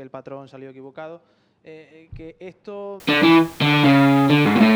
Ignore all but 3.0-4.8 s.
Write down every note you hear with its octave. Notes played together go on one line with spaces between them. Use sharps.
D3
E3
D3
C#3
D3
G#2
B2
A2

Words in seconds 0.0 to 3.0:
el patrón salió equivocado, eh, que esto